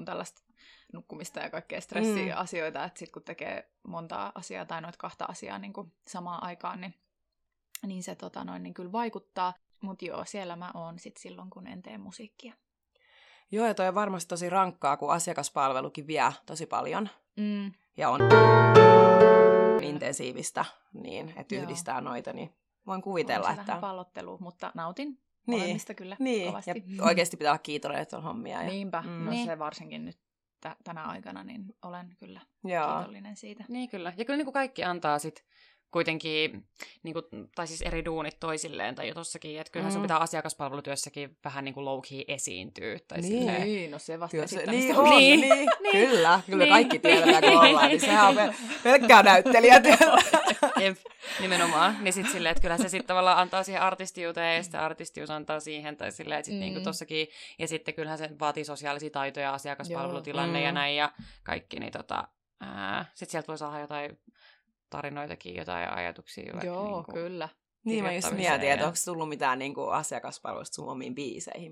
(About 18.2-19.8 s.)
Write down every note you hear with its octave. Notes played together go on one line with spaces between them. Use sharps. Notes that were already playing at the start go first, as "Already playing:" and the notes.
Already playing: A#2 G4
A3 A#4
F#3 A4
A3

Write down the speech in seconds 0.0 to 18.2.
tällaista nukkumista ja kaikkea stressiasioita, että sit kun tekee montaa asiaa tai noita kahta asiaa niinku samaan aikaan, niin, niin se tota noin, niin kyllä vaikuttaa. Mutta joo, siellä mä oon sit silloin, kun en tee musiikkia. Joo, ja toi on varmasti tosi rankkaa, kun asiakaspalvelukin vie tosi paljon Mm, ja on